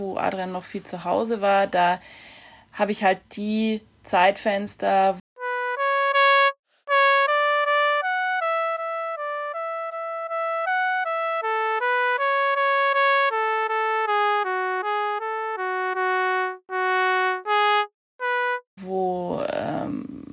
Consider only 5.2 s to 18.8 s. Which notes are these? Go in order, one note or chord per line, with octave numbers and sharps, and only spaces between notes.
B4
C#5
C#5
C#5
D5
D5
F#5
E5
E5
D5
E5
E5
E5
F#5
E5
A4
B4
C#5
C#5
C#5
A4
A4
G#4
F#4
G#4
A4
F#4
F#4
F#4
G#4
B4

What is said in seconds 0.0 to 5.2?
wo Adrian noch viel zu Hause war, da habe ich halt die Zeitfenster,